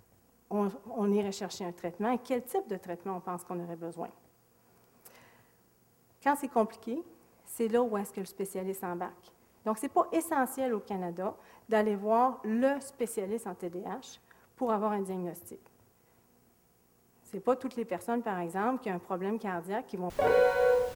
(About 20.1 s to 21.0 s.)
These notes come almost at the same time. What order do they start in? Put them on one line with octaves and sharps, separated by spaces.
C#5 F#5 A#4 B4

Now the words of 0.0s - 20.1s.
on, irait chercher un traitement et quel type de traitement on pense qu'on aurait besoin? Quand c'est compliqué, c'est là où est-ce que le spécialiste embarque. Donc, ce n'est pas essentiel au Canada d'aller voir le spécialiste en TDAH pour avoir un diagnostic. Ce n'est pas toutes les personnes, par exemple, qui ont un problème cardiaque qui vont